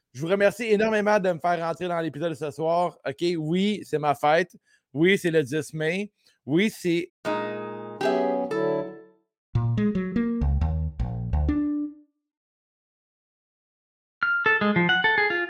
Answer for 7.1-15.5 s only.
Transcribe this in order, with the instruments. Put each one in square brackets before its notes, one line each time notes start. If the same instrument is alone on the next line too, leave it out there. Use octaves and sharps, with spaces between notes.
[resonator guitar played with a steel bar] A#2 G#3 D#4
[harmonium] F#3 B3 C#4 [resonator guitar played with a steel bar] G4 G#4 E5
[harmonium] D3 F#3 E4 [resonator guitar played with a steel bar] A4
[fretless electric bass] A#2
G#3
F#3
A#3
C#2
D#2
A#1
D2
D4
[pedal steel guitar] F6
A4
G#3
F3
F#5
A4
G#4
F4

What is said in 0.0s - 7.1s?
je vous remercie énormément de me faire rentrer dans l'épisode de ce soir. OK, oui, c'est ma fête. Oui, c'est le 10 mai. Oui, c'est.